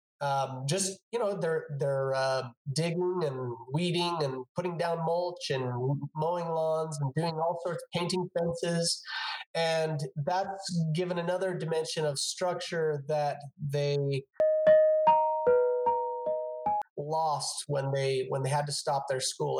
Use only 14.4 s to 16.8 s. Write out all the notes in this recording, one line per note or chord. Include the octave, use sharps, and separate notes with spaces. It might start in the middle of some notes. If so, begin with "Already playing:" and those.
Already playing: D#5
D#5
A#5
B4
A#5
D#5
G#5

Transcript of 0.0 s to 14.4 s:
um, just you know they're they're uh, digging and weeding and putting down mulch and mowing lawns and doing all sorts of painting fences. And that's given another dimension of structure that they